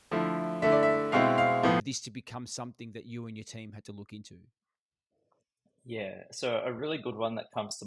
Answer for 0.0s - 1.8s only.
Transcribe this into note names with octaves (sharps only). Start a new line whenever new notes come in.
D3 F3 A3 E4
D3 A3 E4 E5
D5
E5
B2 G#3 C4 E4 F5
F5
A2 F3 B3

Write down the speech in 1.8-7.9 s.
this to become something that you and your team had to look into? Yeah, so a really good one that comes to